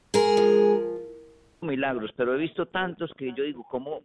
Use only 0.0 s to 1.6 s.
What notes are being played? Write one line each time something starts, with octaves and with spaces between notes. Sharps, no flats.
G#3 G#4 A#4
F3